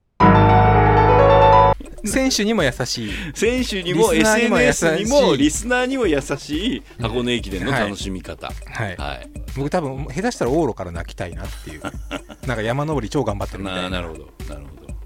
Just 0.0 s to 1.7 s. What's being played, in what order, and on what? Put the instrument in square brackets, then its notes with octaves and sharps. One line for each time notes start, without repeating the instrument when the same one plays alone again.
[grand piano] G#1 G#2 F#3 B5
A5
F#5
A4
G#4
A4
A4
B4
C#5
A5
A5
B5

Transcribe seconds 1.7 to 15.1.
選手にも優しい。選手にも SNS にもリスナーにも優しい箱根駅伝の楽しみ方、は い、はい。僕多分下手したら往路から泣きたいなっていう。なんか山登り超頑張ってるみたいな。ななるほど。なるほど